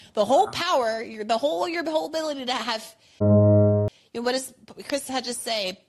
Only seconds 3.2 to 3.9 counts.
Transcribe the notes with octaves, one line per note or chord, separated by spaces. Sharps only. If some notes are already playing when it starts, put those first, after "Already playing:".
Already playing: G#2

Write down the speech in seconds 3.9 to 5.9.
You know, what does Chris Hedges say?